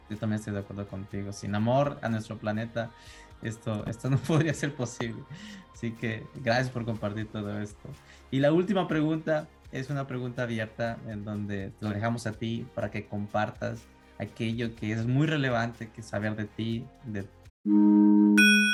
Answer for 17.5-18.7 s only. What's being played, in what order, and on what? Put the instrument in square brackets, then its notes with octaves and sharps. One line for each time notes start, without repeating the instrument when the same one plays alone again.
[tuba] G#3 [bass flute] D#4
[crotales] F#6 D#7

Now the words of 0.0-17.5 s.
Yo también estoy de acuerdo contigo. Sin amor a nuestro planeta, esto, esto no podría ser posible. Así que gracias por compartir todo esto. Y la última pregunta es una pregunta abierta en donde te lo dejamos a ti para que compartas aquello que es muy relevante que saber de ti, de,